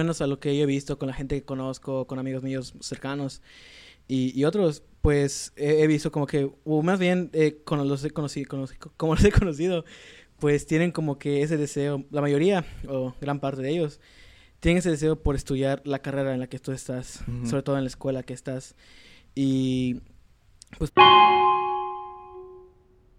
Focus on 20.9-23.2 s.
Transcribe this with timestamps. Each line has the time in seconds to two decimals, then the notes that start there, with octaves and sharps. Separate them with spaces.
20.97 F#4 G#5 C6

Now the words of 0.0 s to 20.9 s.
menos a lo que yo he visto con la gente que conozco, con amigos míos cercanos y, y otros, pues he, visto como que, o más bien, eh, con los he conocido, como los he conocido, pues tienen como que ese deseo, la mayoría o gran parte de ellos, tienen ese deseo por estudiar la carrera en la que tú estás, sobre todo en la escuela que estás. Y pues